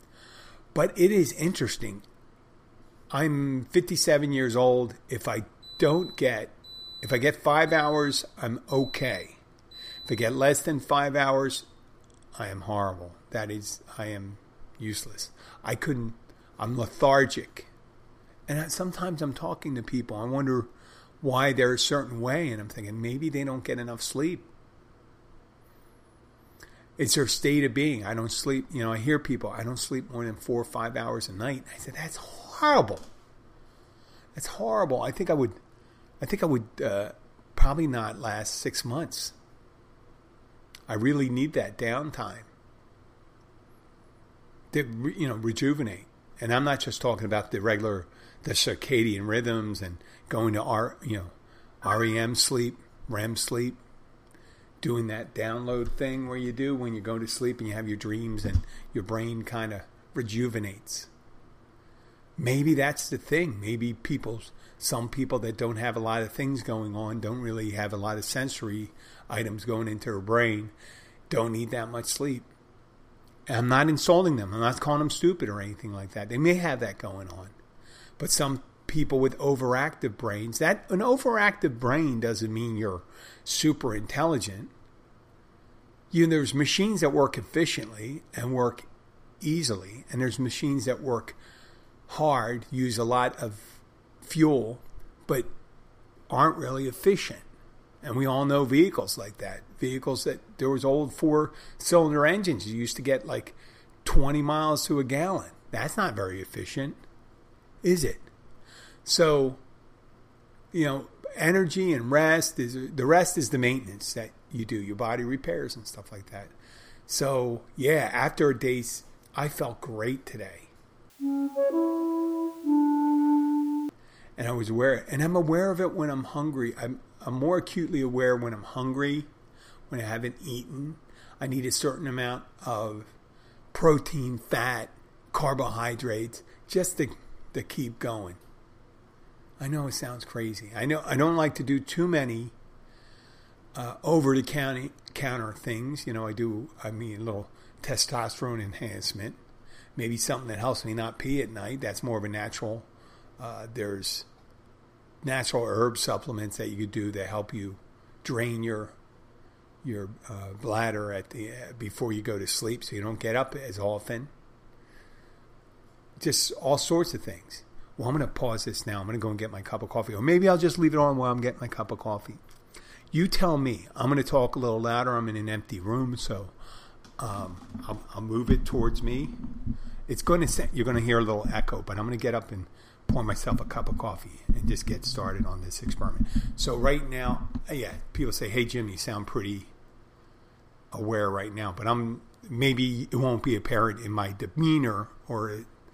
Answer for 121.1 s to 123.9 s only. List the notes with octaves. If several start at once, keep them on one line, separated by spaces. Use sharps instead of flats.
C#4
C#5
E4
D4